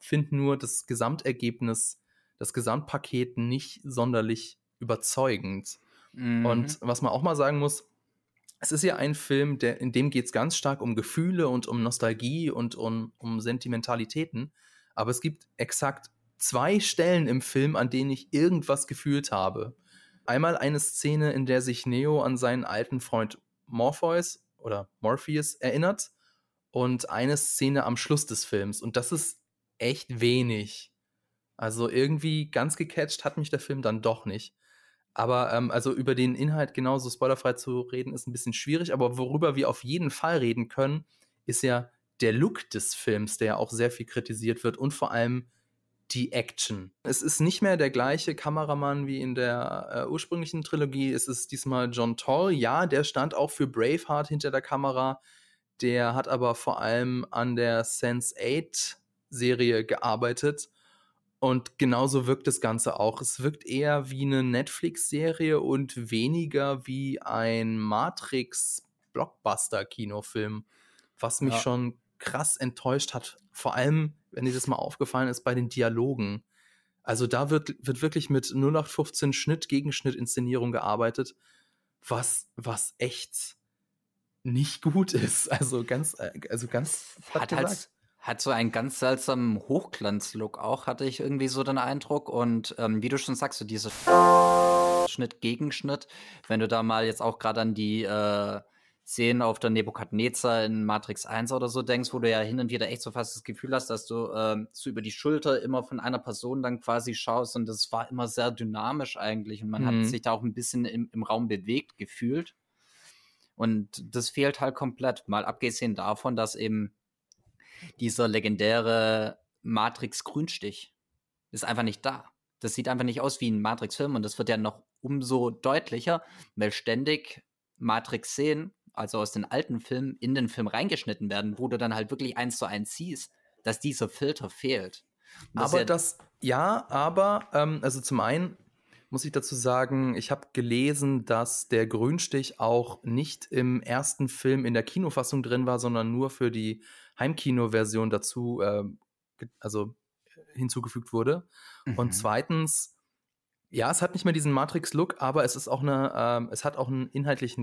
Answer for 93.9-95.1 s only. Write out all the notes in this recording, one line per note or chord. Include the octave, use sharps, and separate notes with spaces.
F3 A3 C4 F4